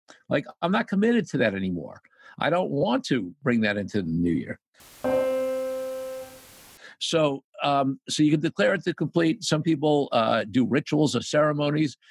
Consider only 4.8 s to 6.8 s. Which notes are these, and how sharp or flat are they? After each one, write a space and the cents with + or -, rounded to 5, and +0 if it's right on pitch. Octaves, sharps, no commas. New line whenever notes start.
C4 -5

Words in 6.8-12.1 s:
So, um, so you can declare it to complete. Some people uh, do rituals or ceremonies.